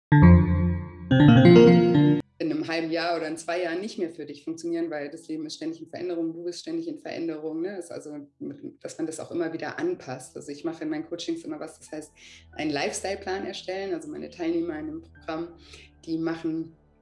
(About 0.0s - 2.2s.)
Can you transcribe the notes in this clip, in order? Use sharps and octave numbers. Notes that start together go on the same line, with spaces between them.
D3
F2 F3
C3 C4
D3 D4
A#2 A#3
C3 C4
F3 F4
A#3 A#4
F3 F4
D3 D4